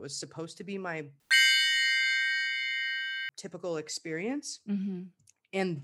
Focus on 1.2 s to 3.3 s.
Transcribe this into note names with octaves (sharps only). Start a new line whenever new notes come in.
G6 A#6 C7 C#7 F#7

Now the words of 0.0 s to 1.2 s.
was supposed to be my